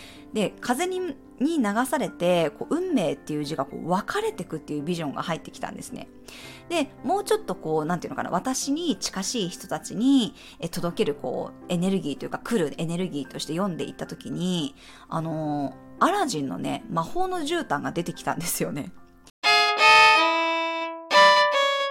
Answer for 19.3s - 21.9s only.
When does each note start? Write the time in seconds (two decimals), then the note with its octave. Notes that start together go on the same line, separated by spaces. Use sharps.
19.44 G#4 F5
19.78 A4 D#5
20.17 E4
21.10 D5 B5
21.52 C#5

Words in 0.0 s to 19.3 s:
で、風にに流されて、こう運命っていう字がこう分かれてくっていうビジョンが入ってきたんですね。で、もうちょっとこう、なんていうのかな、私に近しい人たちに届けるこう、エネルギーというか来るエネルギーとして読んでいったときに、あのー、アラジンのね、魔法の絨毯が出てきたんですよね。